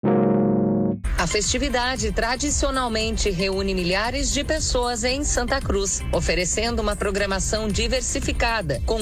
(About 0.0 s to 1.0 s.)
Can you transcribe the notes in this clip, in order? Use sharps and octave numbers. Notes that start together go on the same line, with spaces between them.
C#2 G#2 F#3 A#3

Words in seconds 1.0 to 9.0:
A festividade tradicionalmente reúne milhares de pessoas em Santa Cruz, oferecendo uma programação diversificada, com